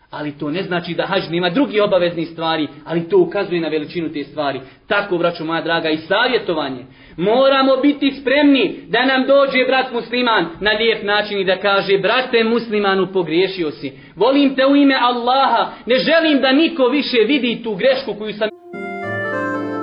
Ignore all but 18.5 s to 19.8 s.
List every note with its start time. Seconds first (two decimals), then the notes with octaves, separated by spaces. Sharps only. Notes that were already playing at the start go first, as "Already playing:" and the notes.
Already playing: F4
18.73 G3 F5
19.02 A2 D5
19.24 A4
19.32 D4 C5
19.53 A4
19.61 F4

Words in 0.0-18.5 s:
Ali to ne znači da hađ nema drugi obavezni stvari, ali to ukazuje na veličinu te stvari. Tako, braćo moja draga, i savjetovanje. Moramo biti spremni da nam dođe brat musliman na lijep način i da kaže, brate muslimanu, pogriješio si. Volim te u ime Allaha, ne želim da niko više vidi tu grešku koju sam